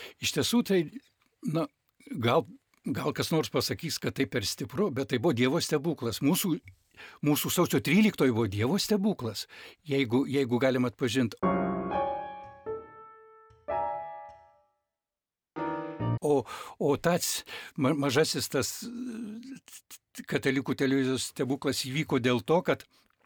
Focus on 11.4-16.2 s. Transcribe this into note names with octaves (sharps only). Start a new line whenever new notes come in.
C2 F#2 F3 C#5 F5 C#6
C#5 D5 G5 G#5
A4
D5 E5 G#5 A#5
D#3 E3 D4
A#1 D#4 D5